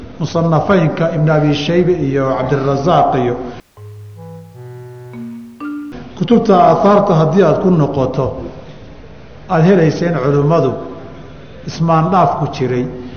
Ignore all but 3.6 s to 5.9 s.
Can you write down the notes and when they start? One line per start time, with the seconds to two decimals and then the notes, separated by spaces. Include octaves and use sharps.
3.77 G#2
4.14 E3
4.53 B2
5.13 A#3
5.60 D4 F6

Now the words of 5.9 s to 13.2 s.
kutubta aathaarta haddii aad ku noqoto aada helayseen culimmadu ismaandhaaf ku jiray.